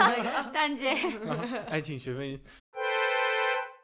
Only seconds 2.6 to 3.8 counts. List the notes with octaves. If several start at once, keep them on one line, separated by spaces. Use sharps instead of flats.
A4 B4 C5 G5